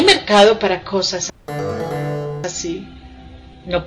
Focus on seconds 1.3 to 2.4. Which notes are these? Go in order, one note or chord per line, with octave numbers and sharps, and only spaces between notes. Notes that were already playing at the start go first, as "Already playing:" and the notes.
D3
G2
A2
E3
D3